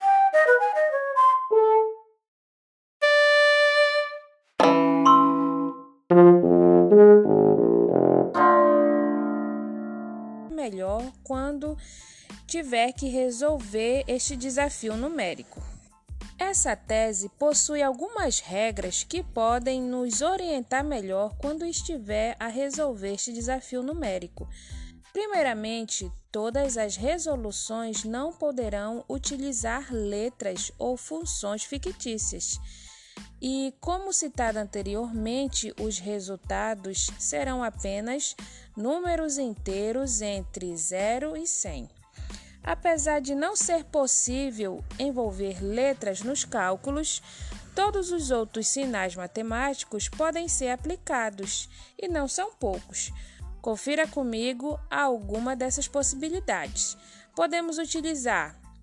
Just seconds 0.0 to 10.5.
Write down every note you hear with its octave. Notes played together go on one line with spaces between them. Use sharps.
G5
D#5
B4
G#5
D#5
C#5
C6
A4
D5
E3 F3 C#4
C6 C#6 E6
F3
F2
G#3
G#1
A#1
F1
D3 A3 D#4 F4